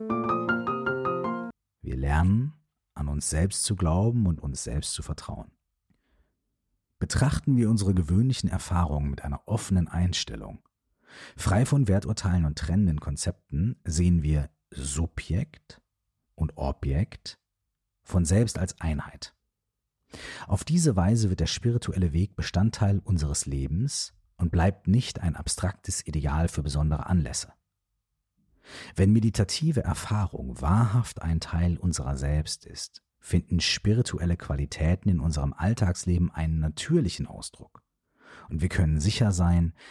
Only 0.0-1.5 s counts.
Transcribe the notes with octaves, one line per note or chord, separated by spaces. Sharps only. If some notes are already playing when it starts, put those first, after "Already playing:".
Already playing: A3
A#2 D6
D6
F3 D#6
A#3 F6
C3 D#6
C3 F6
F3 D#6
A#3 C6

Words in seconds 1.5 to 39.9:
Wir lernen, an uns selbst zu glauben und uns selbst zu vertrauen. Betrachten wir unsere gewöhnlichen Erfahrungen mit einer offenen Einstellung. Frei von Werturteilen und trennenden Konzepten sehen wir Subjekt und Objekt von selbst als Einheit. Auf diese Weise wird der spirituelle Weg Bestandteil unseres Lebens und bleibt nicht ein abstraktes Ideal für besondere Anlässe. Wenn meditative Erfahrung wahrhaft ein Teil unserer selbst ist, finden spirituelle Qualitäten in unserem Alltagsleben einen natürlichen Ausdruck. Und wir können sicher sein,